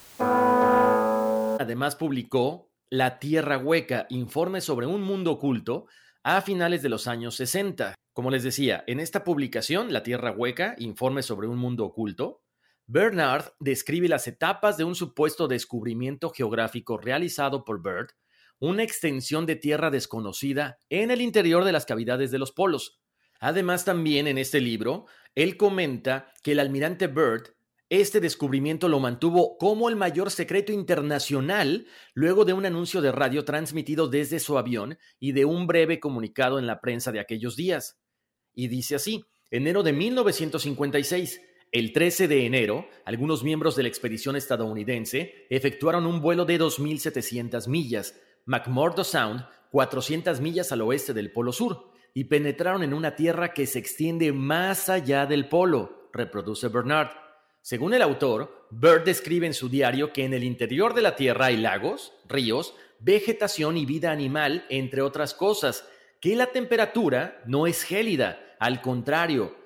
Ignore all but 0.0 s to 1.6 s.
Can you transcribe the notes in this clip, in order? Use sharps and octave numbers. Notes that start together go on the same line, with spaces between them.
A2 B3
A2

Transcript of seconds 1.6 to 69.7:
además publicó La Tierra Hueca, informe sobre un mundo oculto, a finales de los años 60. Como les decía, en esta publicación, La Tierra Hueca, informe sobre un mundo oculto, Bernard describe las etapas de un supuesto descubrimiento geográfico realizado por Bird, una extensión de tierra desconocida en el interior de las cavidades de los polos. Además, también en este libro, él comenta que el almirante Bird este descubrimiento lo mantuvo como el mayor secreto internacional luego de un anuncio de radio transmitido desde su avión y de un breve comunicado en la prensa de aquellos días. Y dice así, Enero de 1956. El 13 de enero, algunos miembros de la expedición estadounidense efectuaron un vuelo de 2.700 millas, McMurdo Sound, 400 millas al oeste del Polo Sur, y penetraron en una tierra que se extiende más allá del polo, reproduce Bernard. Según el autor, Bird describe en su diario que en el interior de la Tierra hay lagos, ríos, vegetación y vida animal, entre otras cosas, que la temperatura no es gélida, al contrario,